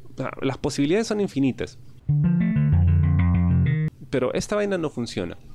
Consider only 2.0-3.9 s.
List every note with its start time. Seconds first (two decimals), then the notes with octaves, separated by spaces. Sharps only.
2.09 D3
2.24 F3
2.40 A3
2.56 D3
2.72 F2
2.87 D3
3.03 F2
3.19 F2
3.34 F2
3.50 C3
3.66 D#3